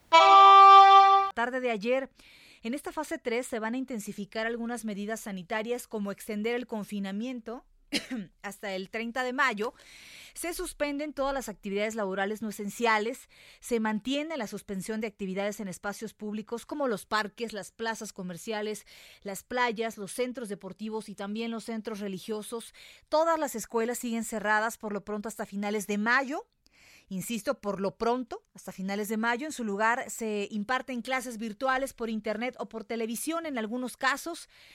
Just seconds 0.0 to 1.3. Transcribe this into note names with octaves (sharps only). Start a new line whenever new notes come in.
E4
G4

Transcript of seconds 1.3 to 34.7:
tarde de ayer. En esta fase 3 se van a intensificar algunas medidas sanitarias como extender el confinamiento hasta el 30 de mayo, se suspenden todas las actividades laborales no esenciales, se mantiene la suspensión de actividades en espacios públicos como los parques, las plazas comerciales, las playas, los centros deportivos y también los centros religiosos. Todas las escuelas siguen cerradas por lo pronto hasta finales de mayo. Insisto, por lo pronto, hasta finales de mayo, en su lugar se imparten clases virtuales por Internet o por televisión en algunos casos.